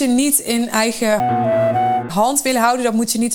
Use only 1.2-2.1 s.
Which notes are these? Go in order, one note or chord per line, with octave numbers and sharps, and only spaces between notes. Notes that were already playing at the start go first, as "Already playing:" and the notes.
Already playing: B2 F#5
A#2
E5
A#2
A#2 F#5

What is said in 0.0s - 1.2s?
je niet in eigen